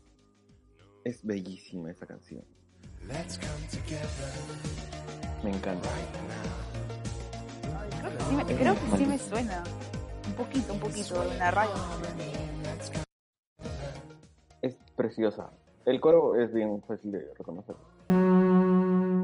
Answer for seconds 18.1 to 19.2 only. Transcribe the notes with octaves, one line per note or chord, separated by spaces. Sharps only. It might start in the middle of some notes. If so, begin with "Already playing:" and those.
Already playing: F#3